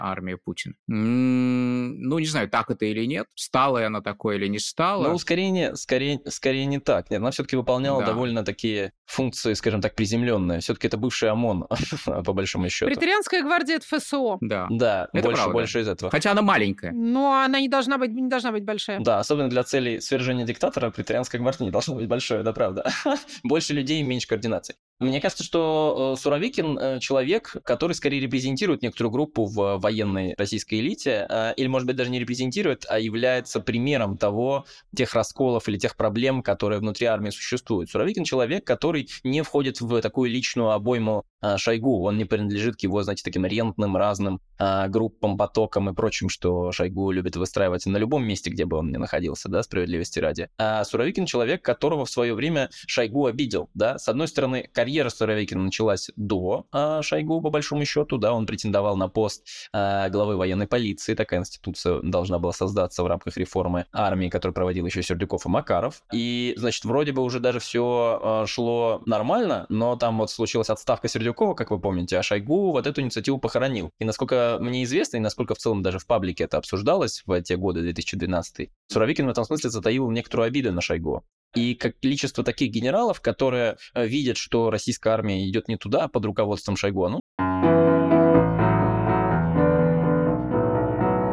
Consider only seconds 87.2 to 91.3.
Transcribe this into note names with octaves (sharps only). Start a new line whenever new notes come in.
F#2
E3 B3 E4
F#2
E3 B3 E4
A1
A2 F#3
A1
A2 F#3
E2
D3 B3 D4
E2
D3 B3 D4
B1
A2 F#3 B3
B1
A2 F#3 B3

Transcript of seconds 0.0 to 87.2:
армия Путина. Ну, не знаю, так это или нет, стала она такой или не стала. Ну, скорее не, скорее, скорее не так. Нет, она все-таки выполняла да. довольно такие функции, скажем так, приземленные. Все-таки это бывший ОМОН, по большому счету. Претерианская гвардия– это ФСО. Да, да это больше, больше из этого. Хотя она маленькая. Но она не должна быть, не должна быть большая. Да, особенно для целей свержения диктатора претерианская гвардия не должна быть большой, это правда. Больше людей, меньше координации. Мне кажется, что э, Суровикин э, человек, который скорее репрезентирует некоторую группу в военной российской элите, э, или, может быть, даже не репрезентирует, а является примером того, тех расколов или тех проблем, которые внутри армии существуют. Суровикин человек, который не входит в такую личную обойму Шойгу. Он не принадлежит к его, знаете, таким рентным разным группам, потокам и прочим, что Шойгу любит выстраивать на любом месте, где бы он ни находился, да, справедливости ради. А Суровикин человек, которого в свое время Шойгу обидел, да. С одной стороны, карьера Суровикина началась до а, Шойгу, по большому счету, да, он претендовал на пост а, главы военной полиции, такая институция должна была создаться в рамках реформы армии, которую проводил еще Сердюков и Макаров, и, значит, вроде бы уже даже все а, шло нормально, но там вот случилась отставка Сердюкова, как вы помните, а Шойгу вот эту инициативу похоронил. И насколько мне известно, и насколько в целом даже в паблике это обсуждалось в те годы, 2012 Суровикин в этом смысле затаил некоторую обиду на Шойгу. И как количество таких генералов, которые э, видят, что российская армия идет не туда под руководством Шойгу, ну,